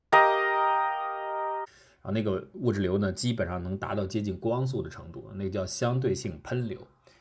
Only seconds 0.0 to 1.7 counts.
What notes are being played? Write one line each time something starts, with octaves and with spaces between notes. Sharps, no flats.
G4 A#4 D#5 F5